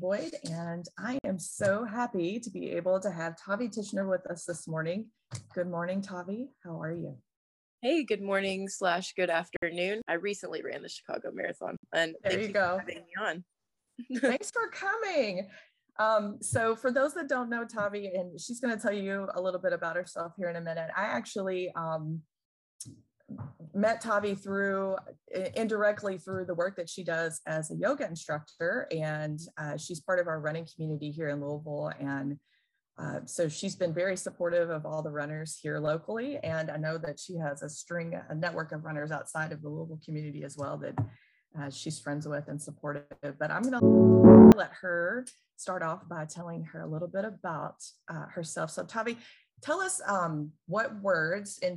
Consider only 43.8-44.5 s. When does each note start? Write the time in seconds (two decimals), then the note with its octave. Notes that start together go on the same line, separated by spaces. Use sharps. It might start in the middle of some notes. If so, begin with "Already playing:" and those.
Already playing: A2 F#3 A3 C#4
44.24 A2 F#3 A3 C#4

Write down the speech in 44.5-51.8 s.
let her start off by telling her a little bit about uh, herself. So Tavi, tell us um, what words in